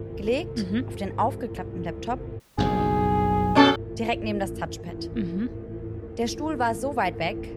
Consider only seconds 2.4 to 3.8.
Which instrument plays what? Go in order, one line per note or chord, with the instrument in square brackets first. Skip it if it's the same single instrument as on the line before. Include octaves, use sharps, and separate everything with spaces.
[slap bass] F#1 B1 G2 [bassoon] G#4
[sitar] B2 C#4 A4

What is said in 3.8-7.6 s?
direkt neben das Touchpad. Mhm. Der Stuhl war so weit weg,